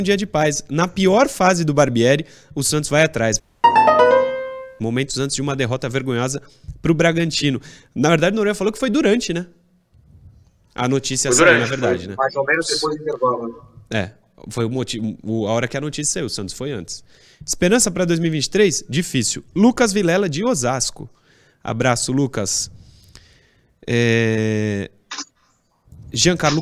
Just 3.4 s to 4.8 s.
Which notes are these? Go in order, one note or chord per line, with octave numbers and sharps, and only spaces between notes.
A#5
A5
D#5
B4
C5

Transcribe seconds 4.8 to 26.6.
Momentos antes de uma derrota vergonhosa pro Bragantino. Na verdade, o Noronha falou que foi durante, né? A notícia Foi saiu, na verdade, né? Mais ou menos depois do intervalo. É, foi o motivo, a hora que a notícia saiu, o Santos foi antes. Esperança para 2023? Difícil. Lucas Vilela de Osasco. Abraço, Lucas. É... Giancarlo